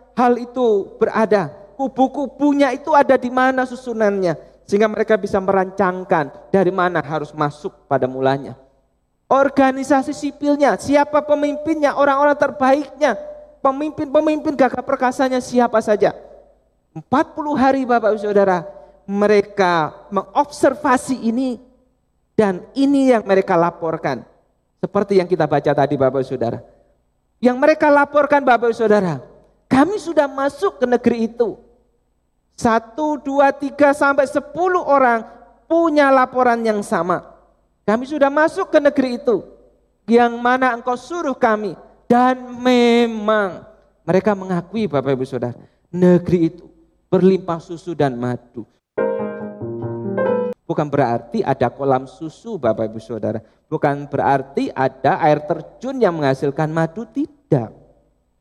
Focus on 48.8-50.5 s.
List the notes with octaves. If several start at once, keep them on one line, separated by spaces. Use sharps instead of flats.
G#3 A#4 C5
G#3
G#3
A#2
A#2
G3
C5
A3 A4 B4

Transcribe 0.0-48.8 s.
hal itu berada. Kubu-kubunya itu ada di mana susunannya. Sehingga mereka bisa merancangkan dari mana harus masuk pada mulanya. Organisasi sipilnya, siapa pemimpinnya, orang-orang terbaiknya, pemimpin-pemimpin gagah perkasanya siapa saja. 40 hari Bapak Saudara, mereka mengobservasi ini dan ini yang mereka laporkan. Seperti yang kita baca tadi Bapak Saudara. Yang mereka laporkan Bapak Saudara. Kami sudah masuk ke negeri itu. Satu, dua, tiga, sampai sepuluh orang punya laporan yang sama. Kami sudah masuk ke negeri itu. Yang mana engkau suruh kami. Dan memang mereka mengakui Bapak Ibu Saudara. Negeri itu berlimpah susu dan madu.